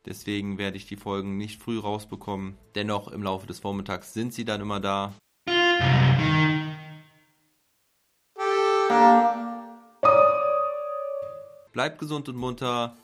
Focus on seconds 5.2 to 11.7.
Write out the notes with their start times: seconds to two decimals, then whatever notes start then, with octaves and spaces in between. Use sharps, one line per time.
5.48 F4
5.80 C2 F#2
6.19 D#3
8.38 G4 A4
8.89 A#3 D4 G4
10.03 C#5 D5 D#6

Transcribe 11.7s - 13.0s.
Bleibt gesund und munter.